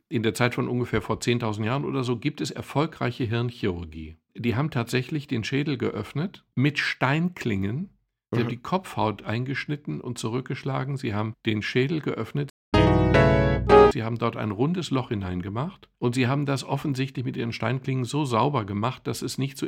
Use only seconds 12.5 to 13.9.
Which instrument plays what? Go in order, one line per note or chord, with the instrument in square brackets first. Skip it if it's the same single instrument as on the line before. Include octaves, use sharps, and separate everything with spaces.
[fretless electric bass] B1 G2 [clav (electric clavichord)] E3 D#4 [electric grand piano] G#4 G#5 A#5
[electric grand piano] F#4
[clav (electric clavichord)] C#3 A3 B4 [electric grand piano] E4 C#5 E5
[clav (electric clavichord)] F#3 C#4 [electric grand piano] A#3 D#4 G4 [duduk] G#4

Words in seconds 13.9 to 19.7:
Sie haben dort ein rundes Loch hineingemacht. Und sie haben das offensichtlich mit ihren Steinklingen so sauber gemacht, dass es nicht zu